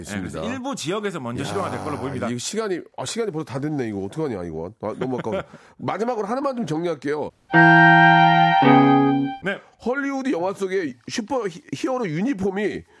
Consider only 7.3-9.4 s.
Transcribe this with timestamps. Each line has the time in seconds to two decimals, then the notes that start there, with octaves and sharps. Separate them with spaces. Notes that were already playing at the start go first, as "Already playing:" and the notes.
7.54 E3 F5 G5 A5 A#5 G6
8.62 C#3 B3 G#4